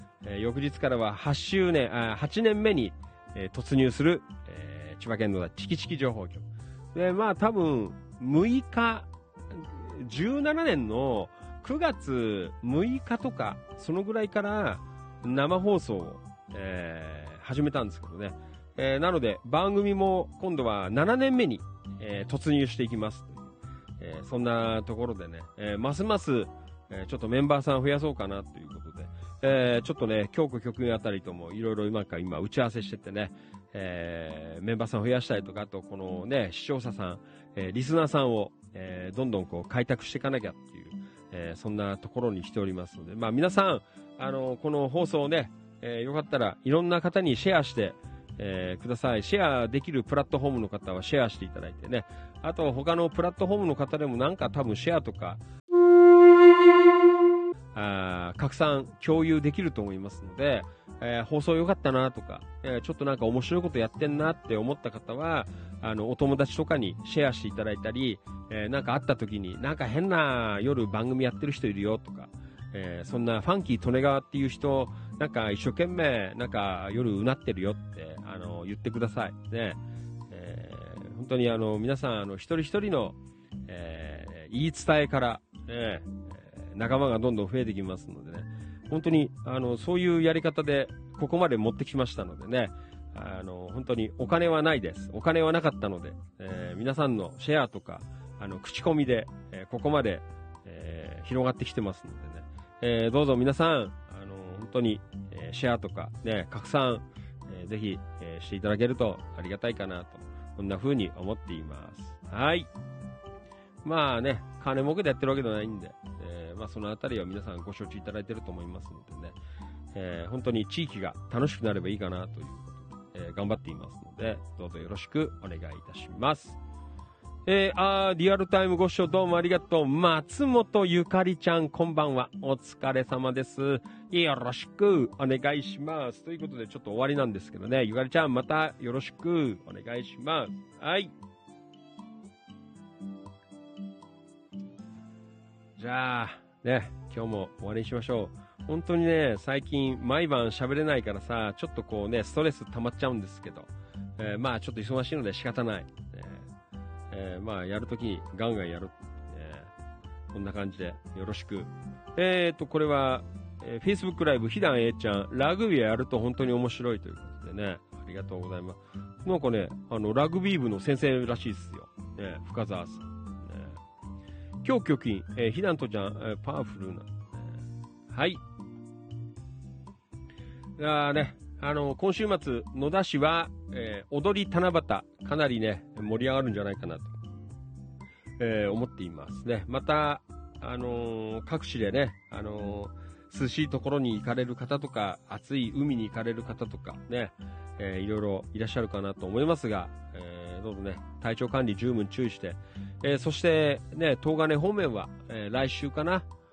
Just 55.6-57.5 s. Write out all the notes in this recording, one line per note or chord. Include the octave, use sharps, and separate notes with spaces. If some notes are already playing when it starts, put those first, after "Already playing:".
F4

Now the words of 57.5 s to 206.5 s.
あー拡散、共有できると思いますので、えー放送良かったなとか、えーちょっとなんか面白いことやってんなって思った方は、あの、お友達とかにシェアしていただいたり、えーなんかあった時に、なんか変な夜番組やってる人いるよとか、えーそんなファンキー利根川っていう人、なんか一生懸命、なんか夜うなってるよって、あの、言ってください。ね。えー本当にあの、皆さん、あの、一人一人の、えー言い伝えから、えー仲間がどんどん増えてきますのでね、本当に、あの、そういうやり方で、ここまで持ってきましたのでね、あの、本当にお金はないです。お金はなかったので、えー皆さんのシェアとか、あの、口コミで、えーここまで、えー広がってきてますのでね、えーどうぞ皆さん、あの、本当に、えーシェアとか、ね、拡散、えーぜひ、えーしていただけるとありがたいかなと、こんな風に思っています。はい。まあね、金儲けでやってるわけではないんで、えーまあそのあたりは皆さんご承知いただいてると思いますのでね、えー本当に地域が楽しくなればいいかなということで、えー頑張っていますので、どうぞよろしくお願いいたします。えー、あーリアルタイムご視聴どうもありがとう。松本ゆかりちゃん、こんばんは。お疲れ様です。よろしくお願いします。ということで、ちょっと終わりなんですけどね、ゆかりちゃん、またよろしくお願いします。はい。じゃあ、ね、今日も終わりにしましょう。本当にね、最近毎晩喋れないからさ、ちょっとこうね、ストレス溜まっちゃうんですけど、えーまあちょっと忙しいので仕方ない。えーえーまあやるときにガンガンやる。えーこんな感じでよろしく。えーと、これは、えー Facebook ライブ、ひだんえいちゃん、ラグビーやると本当に面白いということでね、ありがとうございま す。なんかね、あの、ラグビー部の先生らしいですよ。ね、深澤さん。ね、今日巨金、えー、ひだんとちゃん、えーパワフルな。えーはい。いやね、あの、今週末、野田市は、えー踊り七夕、かなりね、盛り上がるんじゃないかなと、えー思っていますね。また、あのー各地でね、あの涼しいところに行かれる方とか、暑い海に行かれる方とか、ね、えーいろいろいらっしゃるかなと思いますが、えーどうぞね、体調管理十分注意して、えーそして、ね、東金方面は、えー来週かな、